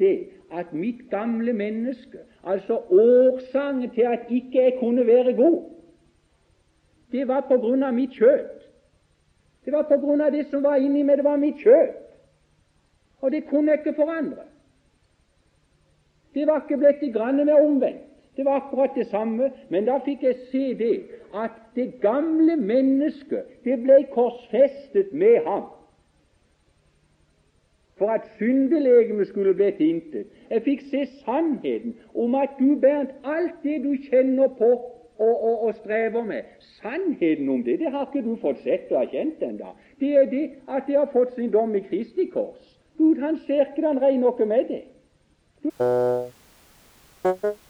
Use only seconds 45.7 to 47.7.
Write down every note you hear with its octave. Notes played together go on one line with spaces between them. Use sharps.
B2
F#3
G#3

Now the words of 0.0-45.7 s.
det at mitt gamle menneske, altså årsaken til at ikke jeg kunne være god, det var på grunn av mitt kjøtt. Det var på grunn av det som var inni meg. Det var mitt kjøp. Og det kunne jeg ikke forandre. Det var ikke blitt grann mer omvendt. Det var akkurat det samme, men da fikk jeg se det at det gamle mennesket det ble korsfestet med ham for at syndelegemet skulle bli til intet. Jeg fikk se sannheten om at du, Bernt, alt det du kjenner på og, og, og, strever med, sannheten om det, det har ikke du fått sett og erkjent ennå. Det er det at det har fått sin dom i Kristi kors. Gud, han ser ikke han regner noe med det. Du